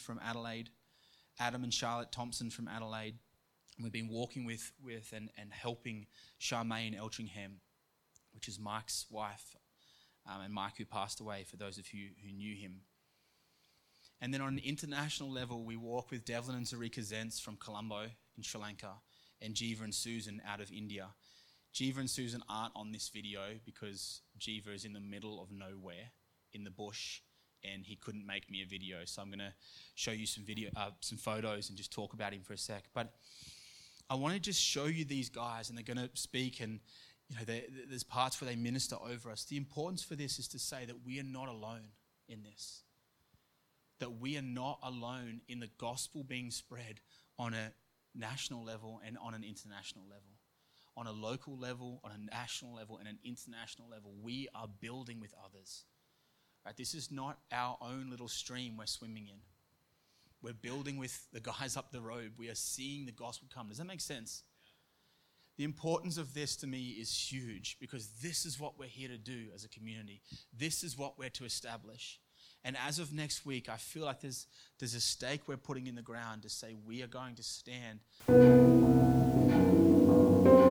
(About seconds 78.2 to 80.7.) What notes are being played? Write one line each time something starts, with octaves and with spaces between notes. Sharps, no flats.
C2 B3
C3
E3
C2
C2
C3
G1
F#2
E3
G1
G1
F#2
C4